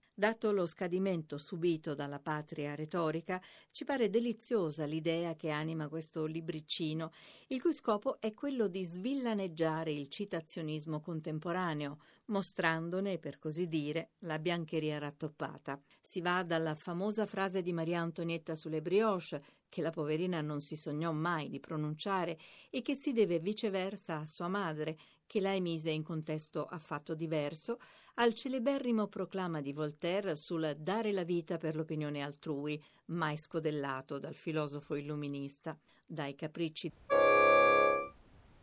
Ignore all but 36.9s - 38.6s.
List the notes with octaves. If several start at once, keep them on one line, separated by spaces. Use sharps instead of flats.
C#2 G#2 C#5 D6